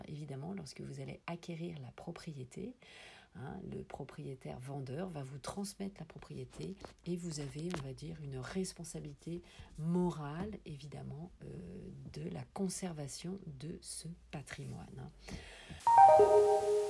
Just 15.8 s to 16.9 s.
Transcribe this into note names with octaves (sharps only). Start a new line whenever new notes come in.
A#5
G5
D#5
G#4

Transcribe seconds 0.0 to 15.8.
évidemment lorsque vous allez acquérir la propriété Hein, le propriétaire vendeur va vous transmettre la propriété et vous avez, on va dire, une responsabilité morale, évidemment, euh, de la conservation de ce patrimoine.